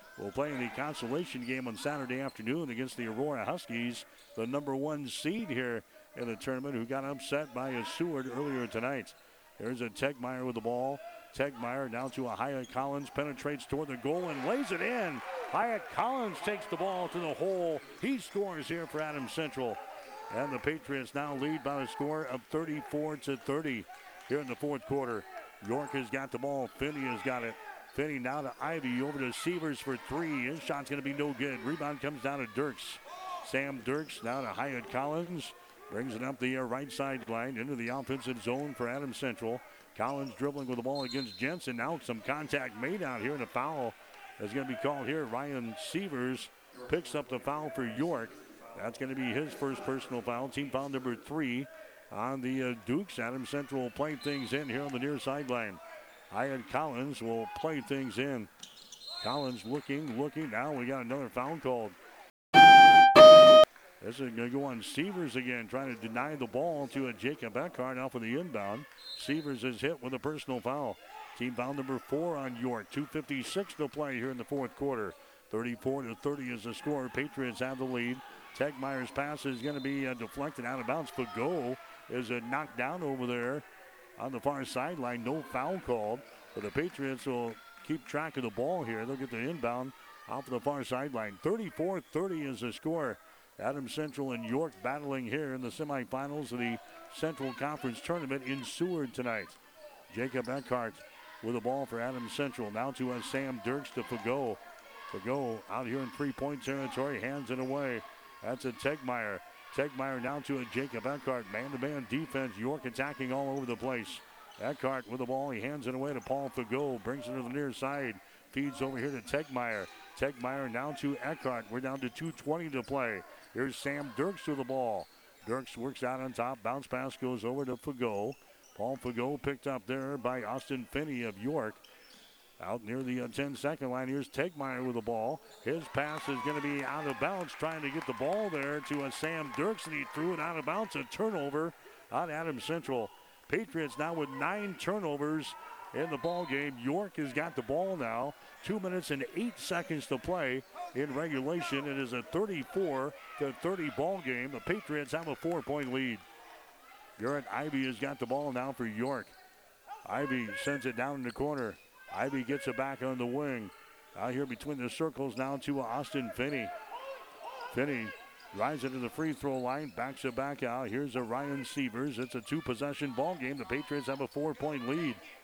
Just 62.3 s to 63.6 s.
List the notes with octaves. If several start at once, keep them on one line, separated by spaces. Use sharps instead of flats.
G5
D#5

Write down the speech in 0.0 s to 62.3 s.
will play in the consolation game on Saturday afternoon against the Aurora Huskies, the number one seed here in the tournament, who got upset by a Seward earlier tonight. There's a Tegmeyer with the ball. Tegmeyer down to a Hyatt Collins, penetrates toward the goal and lays it in. Hyatt Collins takes the ball to the hole. He scores here for Adams Central. And the Patriots now lead by a score of 34 to 30 here in the fourth quarter. York has got the ball. Finney has got it. Finney now to Ivy over to Severs for three. His shot's going to be no good. Rebound comes down to Dirks. Sam Dirks now to Hyatt Collins. Brings it up the right sideline into the offensive zone for Adams Central. Collins dribbling with the ball against Jensen. Now some contact made out here and a foul is going to be called here. Ryan Severs picks up the foul for York. That's going to be his first personal foul. Team foul number three on the uh, Dukes. Adam Central will play things in here on the near sideline. Hyatt Collins will play things in. Collins looking, looking. Now we got another foul called.